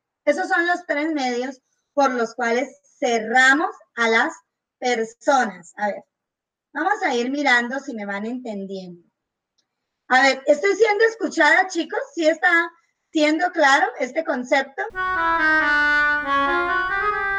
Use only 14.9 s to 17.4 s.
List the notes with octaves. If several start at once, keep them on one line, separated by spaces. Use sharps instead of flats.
F#4
E4
D#4
D4
C#4
F4
F#4
G4
G#4
G4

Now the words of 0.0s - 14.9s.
Esos son los tres medios por los cuales cerramos a las personas. A ver, vamos a ir mirando si me van entendiendo. A ver, ¿estoy siendo escuchada, chicos? ¿Sí está siendo claro este concepto?